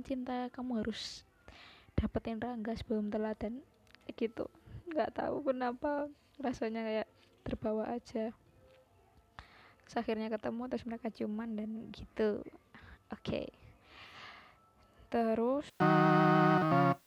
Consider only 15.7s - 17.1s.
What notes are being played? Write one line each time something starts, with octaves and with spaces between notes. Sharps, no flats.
D#3 F#3
D#3
C#3 F3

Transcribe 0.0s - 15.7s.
cinta kamu harus dapetin Rangga sebelum telat dan gitu. Nggak tahu kenapa rasanya kayak terbawa aja. Terus akhirnya ketemu terus mereka ciuman dan gitu. Oke. Okay. terus